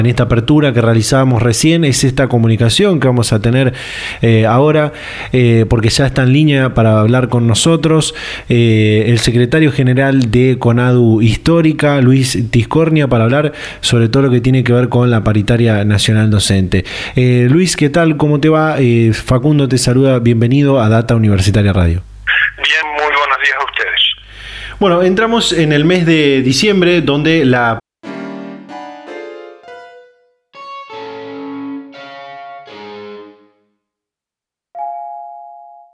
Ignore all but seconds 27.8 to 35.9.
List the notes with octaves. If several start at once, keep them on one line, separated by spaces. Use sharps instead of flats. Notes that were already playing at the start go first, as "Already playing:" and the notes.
D#3 G3 A#3 C#4 D4 E4
D4 D#4 F#5 G#5 B5
F4 G#4 A4 C5 D5 F5
B4 F5
C#5
C#4 A4
C#5 F5
D#4 G#4
F5 G#5